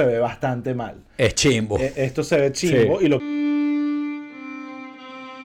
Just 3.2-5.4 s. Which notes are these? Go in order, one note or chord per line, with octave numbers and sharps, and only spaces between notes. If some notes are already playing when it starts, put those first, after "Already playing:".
Already playing: D4
C4
C4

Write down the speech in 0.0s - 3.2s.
ve bastante mal. Es chimbo. Eh, esto se ve chingo Sí. y lo